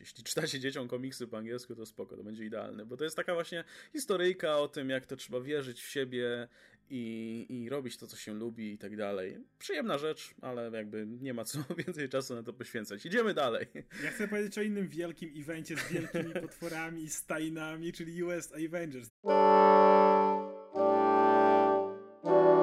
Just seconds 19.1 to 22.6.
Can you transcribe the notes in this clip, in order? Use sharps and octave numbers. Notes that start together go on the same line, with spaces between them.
G3 D4 A4 C#5
A2 G3 D4 G4
E3 G3 D4 F#4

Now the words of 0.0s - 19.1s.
Jeśli czytacie dzieciom komiksy po angielsku, to spoko, to będzie idealny, bo to jest taka właśnie historyjka o tym, jak to trzeba wierzyć w siebie i, i robić to, co się lubi i tak dalej. Przyjemna rzecz, ale jakby nie ma co więcej czasu na to poświęcać. Idziemy dalej. Ja chcę powiedzieć o innym wielkim evencie z wielkimi potworami i stajnami, czyli US Avengers.